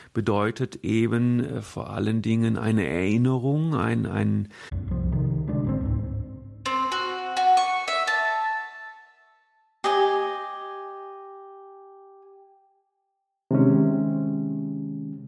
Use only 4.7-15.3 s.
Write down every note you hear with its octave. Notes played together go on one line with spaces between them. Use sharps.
B1 F#2
C2 F3
C3 D#3
D2 G#3 D4
G#1 C#3 C4
C#2 G#2
C4
F#4
F#4
C#6
E5
A5
G4 D#5 G#5
C3 D#3 G#3 C#4